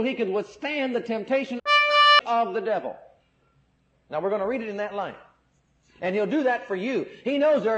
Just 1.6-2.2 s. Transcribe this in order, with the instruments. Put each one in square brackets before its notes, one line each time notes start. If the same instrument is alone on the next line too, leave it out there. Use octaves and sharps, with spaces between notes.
[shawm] D5
D5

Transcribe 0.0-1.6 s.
he could withstand the temptation